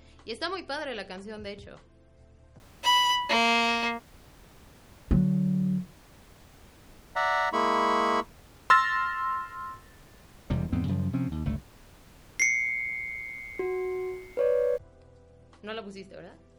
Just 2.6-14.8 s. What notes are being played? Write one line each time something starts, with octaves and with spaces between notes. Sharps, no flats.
B5
A#3
D3 F#3
D5 E5 F#5 A#5
G#3 A#3 E4 B5 C#6
C6 E6 F6 A6 A#6
E1 E2 C3 G3
E2 G#2 B3 C4
F#2 C#3 F3
C3 F3 C4 C#4
D#2
G1 C#2 A3
C7 C#7
F#4
B4 C#5 D5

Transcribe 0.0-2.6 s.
Y está muy padre la canción, de hecho.